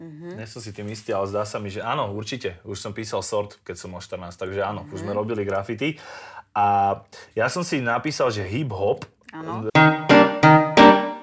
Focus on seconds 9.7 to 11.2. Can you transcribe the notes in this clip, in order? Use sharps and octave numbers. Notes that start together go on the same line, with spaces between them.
D#3
G3 A#3 D4
D#3
G3 A#3 D4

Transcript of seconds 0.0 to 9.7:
Mm-hmm. Nie som si tým istý, ale zdá sa mi, že áno, určite. Už som písal sort, keď som mal 14, takže áno, mm-hmm. už Mhm. sme robili graffiti. A ja som si napísal, že hip-hop Áno.